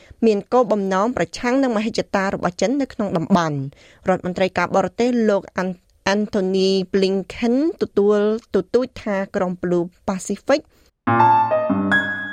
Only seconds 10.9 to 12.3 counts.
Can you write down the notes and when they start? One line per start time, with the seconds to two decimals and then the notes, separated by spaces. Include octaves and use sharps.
11.07 A#2
11.20 A5
11.51 D#5
11.70 G2
11.92 G#6